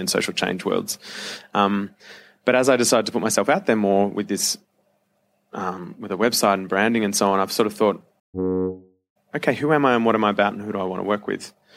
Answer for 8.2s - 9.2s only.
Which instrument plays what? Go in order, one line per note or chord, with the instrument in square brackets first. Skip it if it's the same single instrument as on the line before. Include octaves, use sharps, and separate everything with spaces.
[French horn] F#2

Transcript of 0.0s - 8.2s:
and social change worlds. Um, but as I decided to put myself out there more with this um, with a website and branding and so on, I've sort of thought,